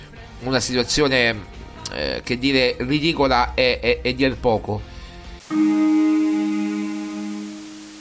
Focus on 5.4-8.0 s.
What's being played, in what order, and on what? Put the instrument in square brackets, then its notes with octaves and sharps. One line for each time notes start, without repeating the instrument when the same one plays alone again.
[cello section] G#3 [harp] D#4